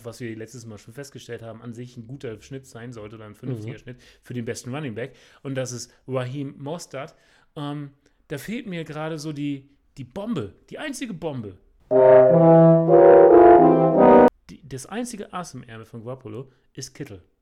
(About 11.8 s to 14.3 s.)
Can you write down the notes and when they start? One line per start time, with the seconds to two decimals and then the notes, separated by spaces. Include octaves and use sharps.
11.91 C3 D#5
12.30 E3
12.89 F4 G4 A#4 B4 C#5
13.29 E4 F4 G#4 A4
13.58 E3 C4 G4
13.95 G3 A#3 B3 C#4 D#4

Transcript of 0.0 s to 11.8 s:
was wir letztes Mal schon festgestellt haben, an sich ein guter Schnitt sein sollte oder ein vernünftiger mhm. Schnitt für den besten Running Back. Und das ist Raheem Mostert. Ähm, da fehlt mir gerade so die, die Bombe, die einzige Bombe,